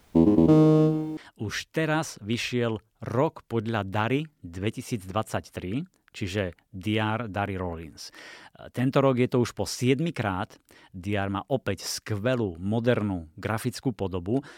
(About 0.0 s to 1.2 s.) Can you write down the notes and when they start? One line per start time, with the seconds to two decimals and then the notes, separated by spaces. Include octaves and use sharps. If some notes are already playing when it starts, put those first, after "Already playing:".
0.15 E2
0.26 G#2
0.37 E2
0.48 D#3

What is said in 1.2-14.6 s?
už teraz vyšiel rok podľa Dary 2023, čiže DR Dary Rollins. Tento rok je to už po 7 krát. DR má opäť skvelú, modernú grafickú podobu